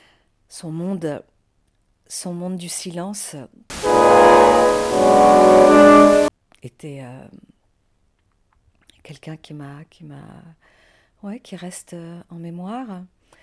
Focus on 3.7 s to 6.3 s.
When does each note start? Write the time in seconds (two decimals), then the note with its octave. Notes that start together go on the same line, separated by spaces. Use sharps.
3.84 C#2 A#2 D#4 G#4 B4
4.91 F#3 G#3 B3 C#4 D4 F#4
5.68 G#3 D4